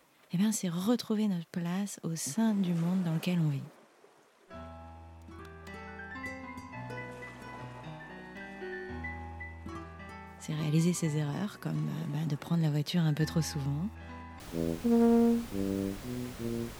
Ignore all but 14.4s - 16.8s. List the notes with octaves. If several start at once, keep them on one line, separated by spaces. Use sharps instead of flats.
E2
A#3
G2
B2
A#2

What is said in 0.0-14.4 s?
eh bien, c'est retrouver notre place au sein du monde dans lequel on vit. c'est réaliser ses erreurs, comme euh, bah, de prendre la voiture un peu trop souvent,